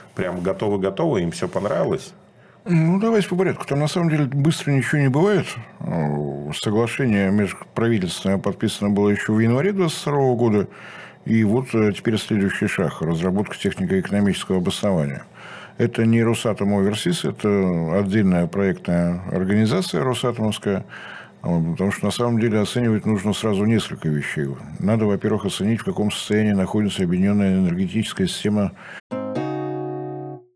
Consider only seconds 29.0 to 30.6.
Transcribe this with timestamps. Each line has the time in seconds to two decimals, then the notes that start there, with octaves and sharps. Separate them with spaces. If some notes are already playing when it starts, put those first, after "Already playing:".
29.11 G#2 C4
29.35 C#3 D#4 F#4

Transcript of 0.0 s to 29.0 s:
прям готовы-готовы, им все понравилось? Ну, давайте по порядку. Там, на самом деле, быстро ничего не бывает. Соглашение межправительственное подписано было еще в январе 2022 года. И вот э, теперь следующий шаг– разработка технико-экономического обоснования. Это не Росатом Оверсис, это отдельная проектная организация Росатомовская, Потому что на самом деле оценивать нужно сразу несколько вещей. Надо, во-первых, оценить, в каком состоянии находится объединенная энергетическая система